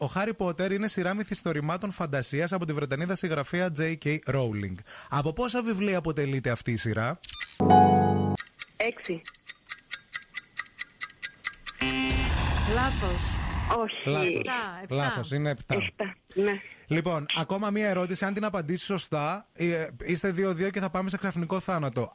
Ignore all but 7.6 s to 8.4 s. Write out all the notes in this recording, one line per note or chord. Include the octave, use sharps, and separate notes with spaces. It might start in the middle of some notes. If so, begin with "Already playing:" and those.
Already playing: G2 D3 F3 G#3 B3
F#5 G#5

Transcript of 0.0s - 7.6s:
Ο Χάρι Πότερ είναι σειρά μυθιστορημάτων φαντασίας από τη Βρετανίδα συγγραφέα J.K. Rowling. Από πόσα βιβλία αποτελείται αυτή η σειρά,